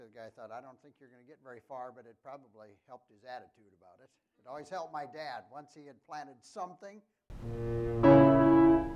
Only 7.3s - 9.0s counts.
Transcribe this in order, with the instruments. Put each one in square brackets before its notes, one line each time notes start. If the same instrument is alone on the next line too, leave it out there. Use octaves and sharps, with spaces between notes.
[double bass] A#2
[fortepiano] C#3 C#5 [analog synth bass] E4